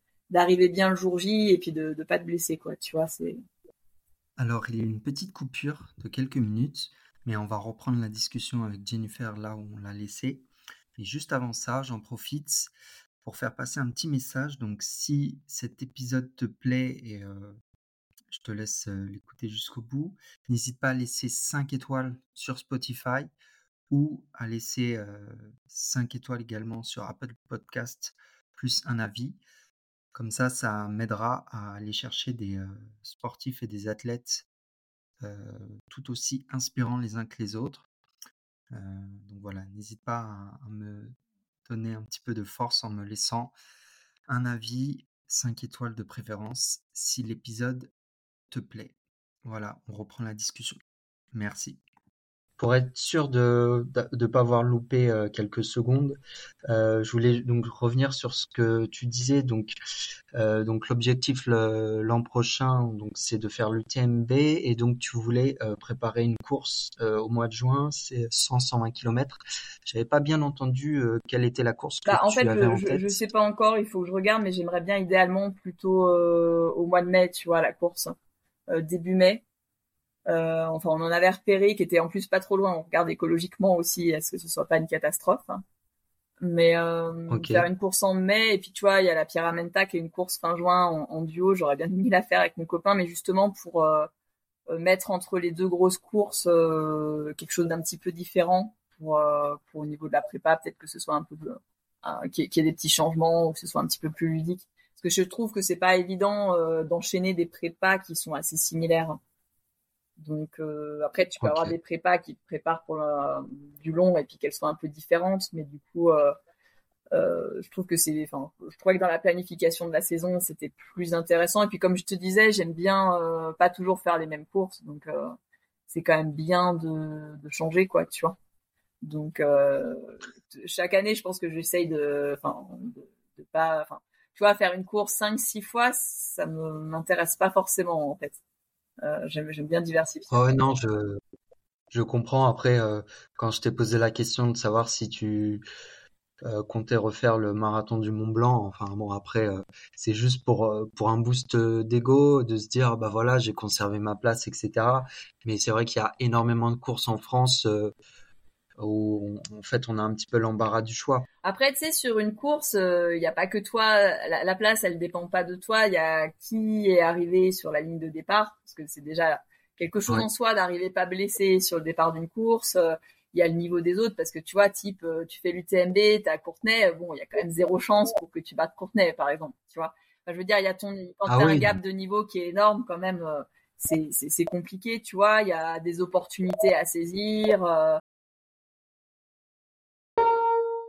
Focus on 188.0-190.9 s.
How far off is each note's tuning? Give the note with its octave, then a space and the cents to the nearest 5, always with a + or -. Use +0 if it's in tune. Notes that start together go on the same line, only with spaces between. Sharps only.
A#4 -20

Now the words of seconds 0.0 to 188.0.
d'arriver bien le jour J et puis de de pas te blesser quoi, tu vois, Alors, il y a une petite coupure de quelques minutes, mais on va reprendre la discussion avec Jennifer là où on l'a laissé. Et juste avant ça, j'en profite pour faire passer un petit message. Donc, si cet épisode te plaît et euh, je te laisse l'écouter jusqu'au bout. N'hésite pas à laisser 5 étoiles sur Spotify ou à laisser 5 étoiles également sur Apple Podcast plus un avis. Comme ça, ça m'aidera à aller chercher des sportifs et des athlètes tout aussi inspirants les uns que les autres. Donc voilà, n'hésite pas à, me donner un petit peu de force en me laissant un avis, 5 étoiles de préférence, si l'épisode te plaît. Voilà, on reprend la discussion. Merci. Pour être sûr de ne pas avoir loupé euh, quelques secondes, euh, je voulais donc revenir sur ce que tu disais. Donc, euh, donc l'objectif l'an prochain, donc c'est de faire l'UTMB et donc tu voulais préparer une course au mois de juin, c'est 100-120 km. J'avais pas bien entendu quelle était la course que bah, en tu fait, avais en je, tête. je sais pas encore. Il faut que je regarde, mais j'aimerais bien idéalement plutôt au mois de mai, tu vois, la course début mai. Euh, enfin, on en avait repéré qui était en plus pas trop loin. On regarde écologiquement aussi, est-ce que ce soit pas une catastrophe. Hein. Mais euh, faire une course en mai et puis tu vois, il y a la Pyramenta qui est une course fin juin en, en duo. J'aurais bien aimé la faire avec mon copain, mais justement pour euh, euh, mettre entre les deux grosses courses euh, quelque chose d'un petit peu différent pour euh, pour au niveau de la prépa, peut-être que ce soit un peu euh, qu'il y, y ait des petits changements ou que ce soit un petit peu plus ludique. Parce que je trouve que c'est pas évident euh, d'enchaîner des prépas qui sont assez similaires. Donc euh, après, tu peux avoir des prépas qui te préparent pour la- du long et puis qu'elles soient un peu différentes, mais du coup, euh, euh, je trouve que c'est, enfin, je trouvais que dans la planification de la saison, c'était plus intéressant. Et puis comme je te disais, j'aime bien euh, pas toujours faire les mêmes courses, donc euh, c'est quand même bien de, de changer, quoi, tu vois. Donc euh, chaque année, je pense que j'essaye de, enfin, de, de pas, enfin, tu vois, faire une course cinq, six fois, ça me m'intéresse pas forcément en fait. Euh, j'aime, bien diversifier. Ouais, non, je, je comprends. Après, euh, quand je t'ai posé la question de savoir si tu euh, comptais refaire le marathon du Mont Blanc, enfin bon, après, euh, c'est juste pour, euh, pour un boost euh, d'ego, de se dire, bah voilà, j'ai conservé ma place, etc. Mais c'est vrai qu'il y a énormément de courses en France où, on- en fait, on a un petit peu l'embarras du choix. Après, tu sais, sur une course, il n'y a pas que toi. La, la place, elle dépend pas de toi. Il y a qui est arrivé sur la ligne de départ, parce que c'est déjà quelque chose Ouais. en soi d'arriver pas blessé sur le départ d'une course. Euh, Il y a le niveau des autres, parce que tu vois, type, euh, tu fais l'UTMB, t'as Courtenay, euh, bon, il y a quand même zéro chance pour que tu battes Courtenay, par exemple. Tu vois. Enfin, je veux dire, il y a ton, quand Ah t'as un gap de niveau qui est énorme, quand même, euh, c'est compliqué, tu vois. Il y a des opportunités à saisir.